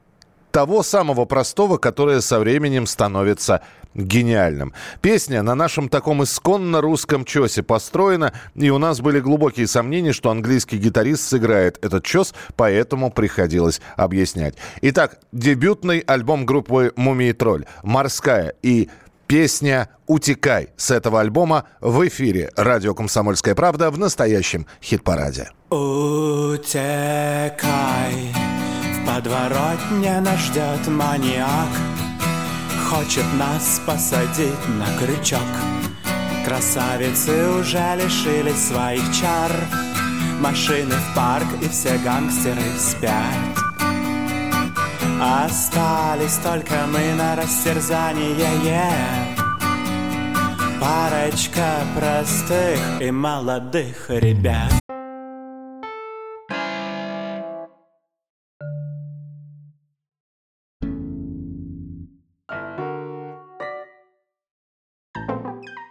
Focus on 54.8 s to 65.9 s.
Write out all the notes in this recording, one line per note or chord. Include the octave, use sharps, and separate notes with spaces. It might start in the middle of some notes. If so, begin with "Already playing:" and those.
C4
A4
E3 G3 C#4 C5 D5 G#5 A#5
D3
F#1 E2 A3 C#4
G1 E4 F6
D3 F#4 A#4
D5 A#6 B6
A1 A5 A#5 G6
A#2 F3 G#3 A3 B3 C4
B3 G4
G6 D#7
A#5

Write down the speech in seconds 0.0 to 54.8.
того самого простого, которое со временем становится гениальным. Песня на нашем таком исконно русском чесе построена, и у нас были глубокие сомнения, что английский гитарист сыграет этот чес, поэтому приходилось объяснять. Итак, дебютный альбом группы «Мумий Тролль» «Морская» и Песня «Утекай» с этого альбома в эфире «Радио Комсомольская правда» в настоящем хит-параде. Утекай, в подворотне нас ждет маньяк Хочет нас посадить на крючок Красавицы уже лишились своих чар Машины в парк и все гангстеры спят Остались только мы на растерзание yeah. Парочка простых и молодых ребят.